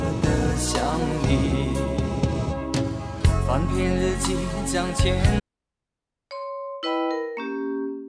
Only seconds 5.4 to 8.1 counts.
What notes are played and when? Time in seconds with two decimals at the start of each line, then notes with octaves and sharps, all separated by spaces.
6.31 C#5 C6
6.83 E4 B4 D#5 G5 B5
7.11 A#4
7.37 A#3 C#4 G4